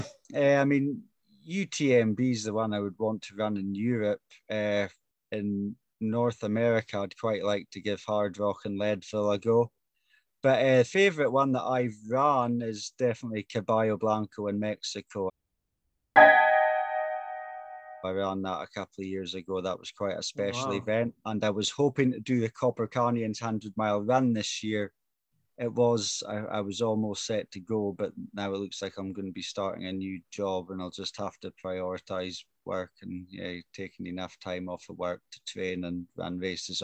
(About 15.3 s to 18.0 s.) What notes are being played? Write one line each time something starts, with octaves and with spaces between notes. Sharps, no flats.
D#5 F#5 G5 A5 G#6 B6